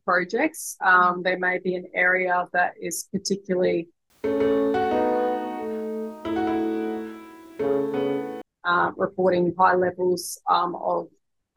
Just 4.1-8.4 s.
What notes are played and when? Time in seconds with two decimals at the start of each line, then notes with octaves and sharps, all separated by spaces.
4.24 A3 C#4
4.40 A3
4.74 F#4
4.91 B3 D#4
5.58 A3
6.25 A3 E4
6.36 F#4
6.47 E4
7.59 C#3 A3
7.93 C#3 B3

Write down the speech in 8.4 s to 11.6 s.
uh, reporting high levels um, of